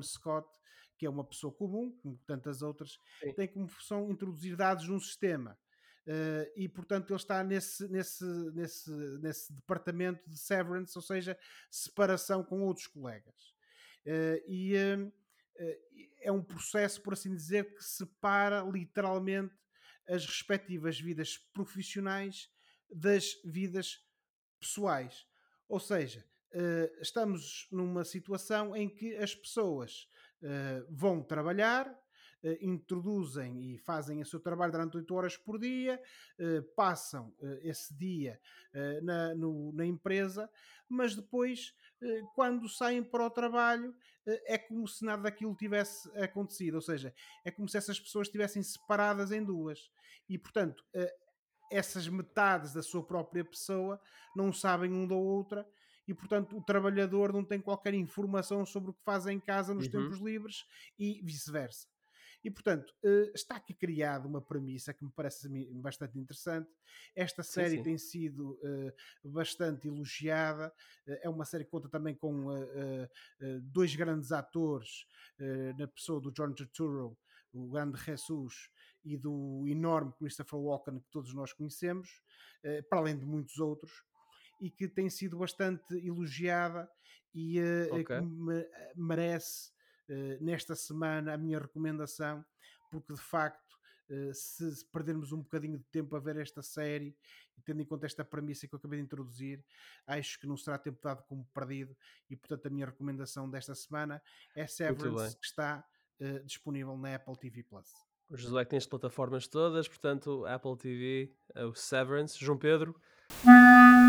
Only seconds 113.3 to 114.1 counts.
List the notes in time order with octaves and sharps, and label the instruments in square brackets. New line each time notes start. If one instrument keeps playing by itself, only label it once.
[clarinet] B3